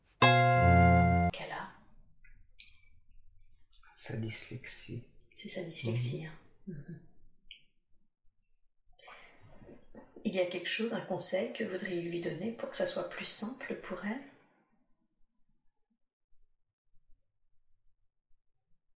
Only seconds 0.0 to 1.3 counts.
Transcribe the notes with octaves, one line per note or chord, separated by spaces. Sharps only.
B2 C5 F5 G#5
F2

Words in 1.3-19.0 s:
qu'elle a? Sa dyslexie. C'est sa dyslexie. hein. Mhm. Il y a quelque chose, un conseil que vous voudriez lui donner pour que ça soit plus simple pour elle?